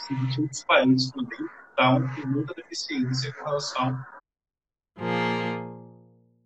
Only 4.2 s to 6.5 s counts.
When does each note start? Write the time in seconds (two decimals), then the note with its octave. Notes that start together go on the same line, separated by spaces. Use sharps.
4.98 A#2 F3 A#3 G#4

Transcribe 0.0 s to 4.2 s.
Existem outros países também que estão com muita deficiência com relação